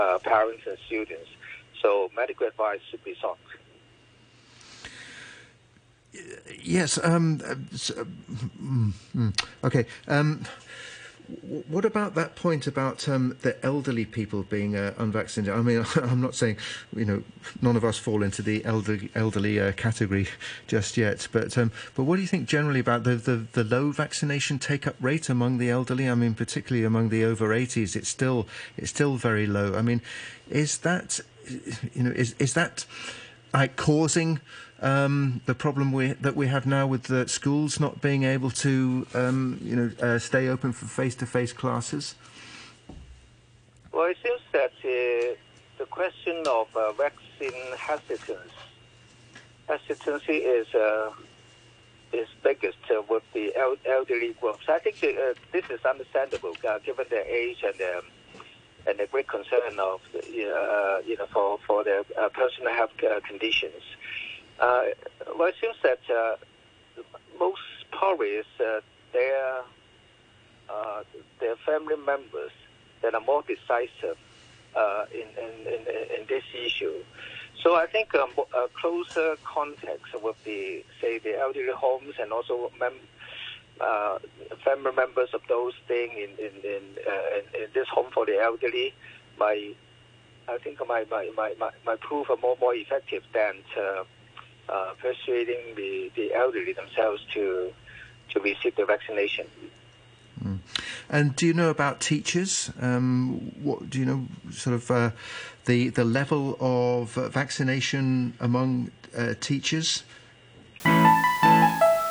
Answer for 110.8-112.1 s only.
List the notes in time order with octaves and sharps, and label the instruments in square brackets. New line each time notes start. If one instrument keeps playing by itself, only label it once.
[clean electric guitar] E3 A3 C#4 E4 B4 [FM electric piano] B5
[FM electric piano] A5
B5
[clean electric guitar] E3 A3 C#4 E4 B4 [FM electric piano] A5
[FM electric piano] G#5
E5